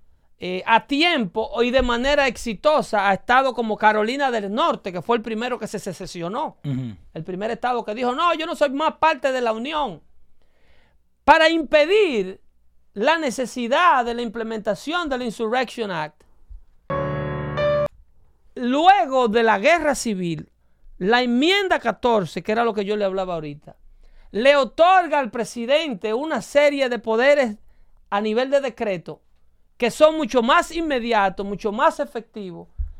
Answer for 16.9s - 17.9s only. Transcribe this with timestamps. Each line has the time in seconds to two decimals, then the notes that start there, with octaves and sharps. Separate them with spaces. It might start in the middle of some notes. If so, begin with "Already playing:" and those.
Already playing: E1 D2 D3 F#3 C#5
17.57 D5